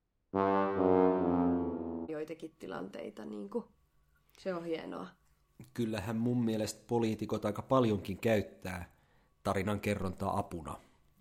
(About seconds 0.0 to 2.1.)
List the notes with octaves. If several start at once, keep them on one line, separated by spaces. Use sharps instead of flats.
G2
F#2
F2
E2